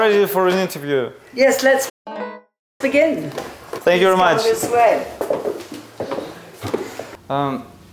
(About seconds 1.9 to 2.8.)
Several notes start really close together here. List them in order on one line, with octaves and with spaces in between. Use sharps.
A3 D#4 G#3 B4